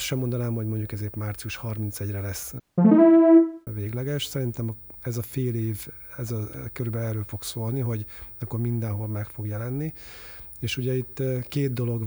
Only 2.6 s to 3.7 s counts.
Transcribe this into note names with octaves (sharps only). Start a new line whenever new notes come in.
F3
A3
D#4
E4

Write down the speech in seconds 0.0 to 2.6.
sem mondanám, hogy mondjuk ezért március 31-re lesz